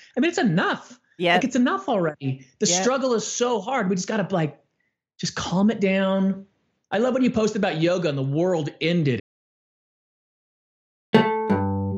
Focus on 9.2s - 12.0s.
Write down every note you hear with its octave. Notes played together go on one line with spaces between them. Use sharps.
A3
G2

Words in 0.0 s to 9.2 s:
I mean, it's enough. yeah Like, it's enough already. The Yep. struggle is so hard. We just got to, like, just calm it down. I love when you posted about yoga and the world ended.